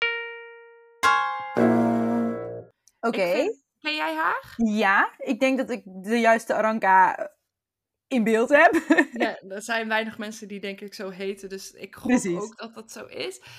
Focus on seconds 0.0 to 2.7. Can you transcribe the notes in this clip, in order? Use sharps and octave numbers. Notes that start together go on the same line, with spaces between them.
A#4
C5 G#5 C6 C#6 F6 G#6
A#1 A#3 E4 F#4